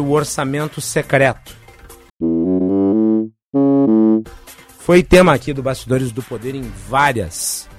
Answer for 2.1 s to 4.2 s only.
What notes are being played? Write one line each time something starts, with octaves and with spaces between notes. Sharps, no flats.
E2
F#2
F#2
G2
A2
C#3
A2